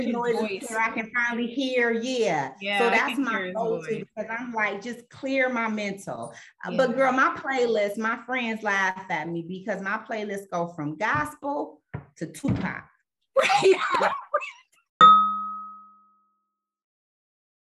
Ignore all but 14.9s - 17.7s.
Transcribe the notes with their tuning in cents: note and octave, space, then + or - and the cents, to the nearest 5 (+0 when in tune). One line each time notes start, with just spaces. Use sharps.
D#6 +35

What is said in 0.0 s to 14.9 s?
his voice. I can finally hear, yeah. yeah so that's my go-to because I'm like, just clear my mental. Uh, yeah. But girl, my playlist, my friends laugh at me because my playlist go from gospel to Tupac. Right.